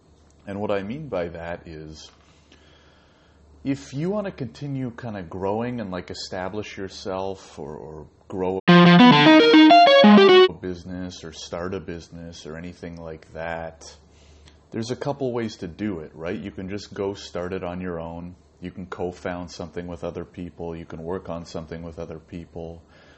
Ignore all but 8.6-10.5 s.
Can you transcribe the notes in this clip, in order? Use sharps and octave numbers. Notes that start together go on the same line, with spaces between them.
F3
F3
B3
D3
D#4
A#4
D#4
F5
C#5
G#3
G4
F#4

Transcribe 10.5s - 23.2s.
a business or start a business or anything like that, there's a couple ways to do it, right? You can just go start it on your own. You can co found something with other people. You can work on something with other people.